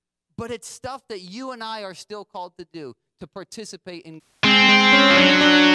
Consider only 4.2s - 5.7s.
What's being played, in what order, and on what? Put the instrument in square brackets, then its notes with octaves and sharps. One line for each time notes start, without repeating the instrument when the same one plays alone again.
[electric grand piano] G#3 [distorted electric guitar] C4
[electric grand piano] G#3
C#4
[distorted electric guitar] F3
[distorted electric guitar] F#3 [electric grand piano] D4
[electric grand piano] D4